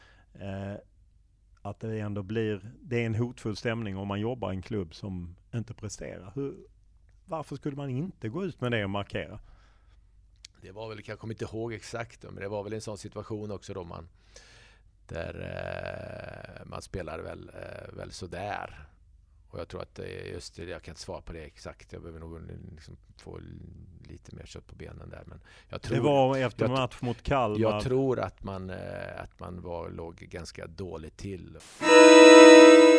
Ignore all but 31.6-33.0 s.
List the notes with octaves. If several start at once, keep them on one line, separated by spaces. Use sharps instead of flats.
D#4 E4 B4 E6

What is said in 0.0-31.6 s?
Eh, att det ändå blir, det är en hotfull stämning om man jobbar i en klubb som inte presterar. Hur, varför skulle man inte gå ut med det och markera? Det var väl, jag kommer inte ihåg exakt, men det var väl en sån situation också då man där eh, man spelade väl, eh, väl sådär. Och jag tror att just det, jag kan inte svara på det exakt. Jag behöver nog liksom få lite mer kött på benen där. Men jag tror, det var efter match mot Kalmar. Jag tror att man, eh, att man var, låg ganska dåligt till.